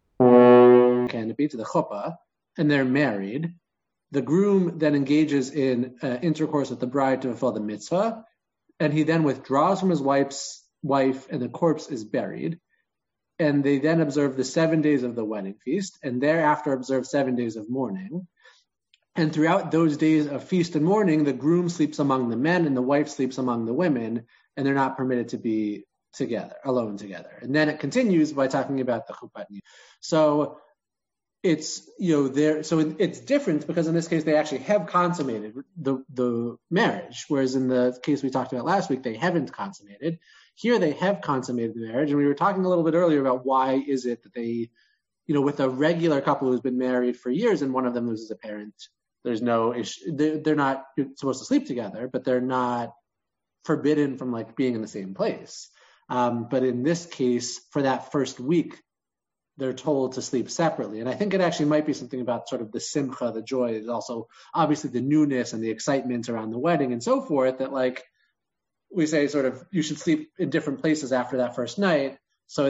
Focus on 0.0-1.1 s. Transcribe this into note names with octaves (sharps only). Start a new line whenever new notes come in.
B2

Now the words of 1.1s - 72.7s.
canopy, to the chuppah, and they're married. The groom then engages in uh, intercourse with the bride to fulfill the mitzvah, and he then withdraws from his wife's wife, and the corpse is buried and they then observe the seven days of the wedding feast, and thereafter observe seven days of mourning. And throughout those days of feast and mourning, the groom sleeps among the men and the wife sleeps among the women, and they're not permitted to be together, alone together. And then it continues by talking about the chupatni. So it's you know there so it, it's different because in this case they actually have consummated the the marriage whereas in the case we talked about last week they haven't consummated. Here they have consummated the marriage and we were talking a little bit earlier about why is it that they you know with a regular couple who's been married for years and one of them loses a parent there's no issue they're, not supposed to sleep together but they're not forbidden from like being in the same place. Um, but in this case for that first week they're told to sleep separately. And I think it actually might be something about sort of the simcha, the joy, is also obviously the newness and the excitement around the wedding and so forth that like we say sort of you should sleep in different places after that first night so